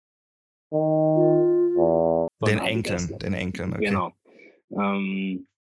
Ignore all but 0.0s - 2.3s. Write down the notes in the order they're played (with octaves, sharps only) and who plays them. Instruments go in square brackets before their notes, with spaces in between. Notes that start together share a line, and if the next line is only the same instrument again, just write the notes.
[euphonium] D#3
[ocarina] F4
[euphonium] E2